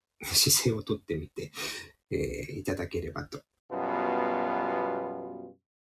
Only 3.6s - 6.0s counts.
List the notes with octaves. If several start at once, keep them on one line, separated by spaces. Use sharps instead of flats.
F#2 B2 G3 B3 F4